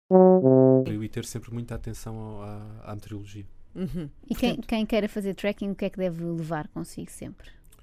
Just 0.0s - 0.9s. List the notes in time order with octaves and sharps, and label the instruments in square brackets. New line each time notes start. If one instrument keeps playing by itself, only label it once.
[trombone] F#3
C3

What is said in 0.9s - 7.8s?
frio e ter sempre muita atenção ao- à, à meteorologia. Uhum. E quem, quem queira fazer trekking, o que é que deve levar consigo sempre?